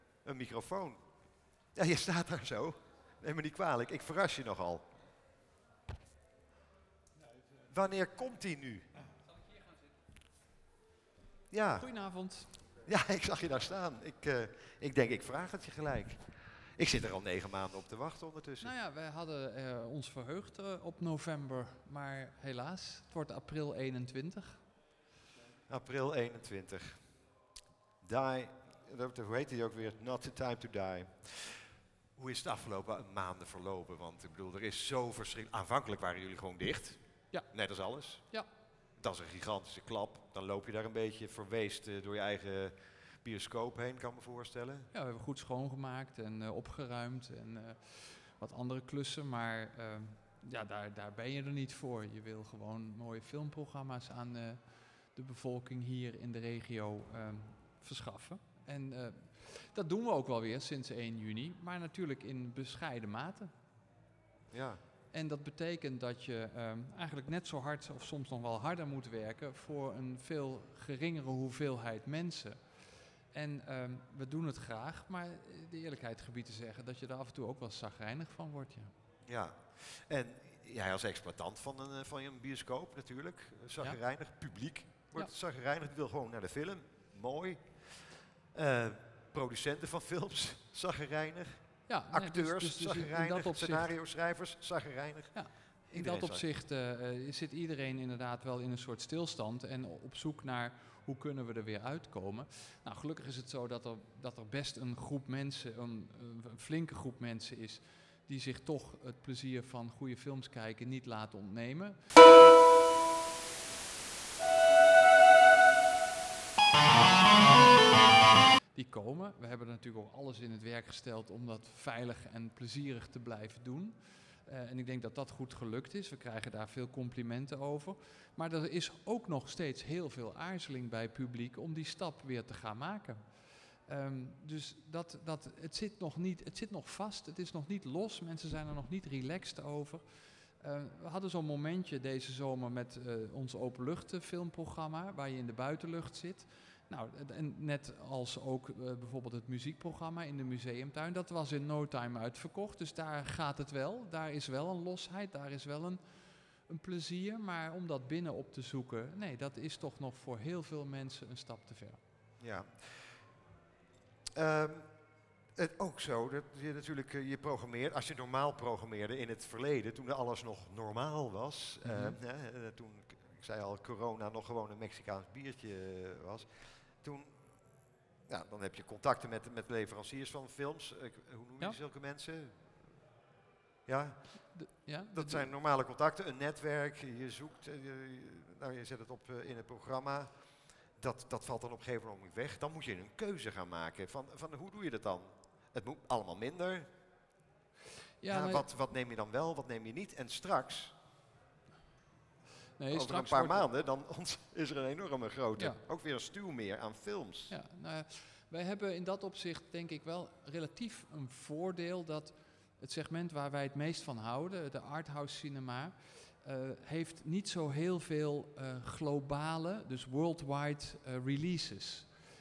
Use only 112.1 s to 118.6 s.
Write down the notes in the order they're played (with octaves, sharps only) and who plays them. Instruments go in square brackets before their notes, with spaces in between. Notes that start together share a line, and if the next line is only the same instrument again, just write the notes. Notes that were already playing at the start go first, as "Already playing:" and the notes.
[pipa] E4 B4
[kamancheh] E5 F#5
[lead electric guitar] G#5
D3
A#2
F#3
G#3
C#3
B3
A4
A2
G5
A2
C4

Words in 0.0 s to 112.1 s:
een microfoon. Ja, je staat daar zo. Neem me niet kwalijk, ik verras je nogal. Wanneer komt hij nu? Zal ik hier gaan zitten? Ja. Goedenavond. Ja, ik zag je daar staan. Ik, uh, ik denk, ik vraag het je gelijk. Ik zit er al negen maanden op te wachten ondertussen. Nou ja, wij hadden uh, ons verheugd uh, op november, maar helaas, het wordt april 21. April 21. Die, hoe heet hij ook weer? Not the time to die. Hoe is het afgelopen maanden verlopen? Want ik bedoel, er is zo verschrikkelijk... Aanvankelijk waren jullie gewoon dicht. Ja. Net als alles. Ja. Dat is een gigantische klap. Dan loop je daar een beetje verweest uh, door je eigen bioscoop heen, kan me voorstellen. Ja, we hebben goed schoongemaakt en uh, opgeruimd en uh, wat andere klussen. Maar ja, daar, daar ben je er niet voor. Je wil gewoon mooie filmprogramma's aan de bevolking hier in de regio verschaffen. En dat doen we ook wel weer sinds 1 juni, maar natuurlijk in bescheiden mate. Ja. En dat betekent dat je um, eigenlijk net zo hard of soms nog wel harder moet werken voor een veel geringere hoeveelheid mensen. En um, we doen het graag, maar de eerlijkheid gebied te zeggen dat je er af en toe ook wel zagrijnig van wordt. Ja, ja. en jij als exploitant van een, van een bioscoop natuurlijk, zagrijnig, ja. publiek wordt ja. zagrijnig, wil gewoon naar de film, mooi. Uh, producenten van films, zagrijnig. Ja, Acteurs, nee, dus, dus, dus opzicht, scenario-schrijvers, zagrijnig. Ja, in dat opzicht uh, zit iedereen inderdaad wel in een soort stilstand en op zoek naar hoe kunnen we er weer uitkomen. Nou, gelukkig is het zo dat er, dat er best een groep mensen, een, een flinke groep mensen is die zich toch het plezier van goede films kijken niet laten ontnemen.